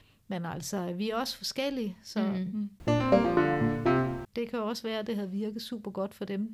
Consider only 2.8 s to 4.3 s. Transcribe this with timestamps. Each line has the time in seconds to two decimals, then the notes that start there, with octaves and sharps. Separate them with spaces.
2.87 A#2 D4
3.00 C4
3.12 G3 A#3
3.24 F3
3.37 D3 F4
3.61 A#2
3.86 C3 F4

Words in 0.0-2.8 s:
Men altså, vi er også forskellige, så mm.